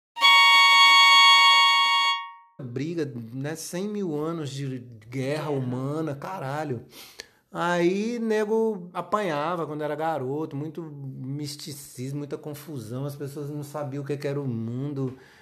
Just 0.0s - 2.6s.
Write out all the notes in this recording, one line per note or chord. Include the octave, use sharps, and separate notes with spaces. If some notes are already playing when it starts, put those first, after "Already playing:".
A#5 C#6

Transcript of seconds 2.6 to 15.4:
briga, né? 100 mil anos de guerra humana, caralho. Aí, nego apanhava quando era garoto, muito misticismo, muita confusão, as pessoas não sabiam o que que era o mundo,